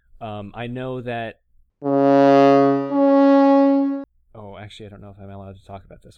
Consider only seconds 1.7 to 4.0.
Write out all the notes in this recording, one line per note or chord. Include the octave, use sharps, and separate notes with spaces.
C#3
C#4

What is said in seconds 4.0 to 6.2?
Oh, actually, I don't know if I'm allowed to talk about this.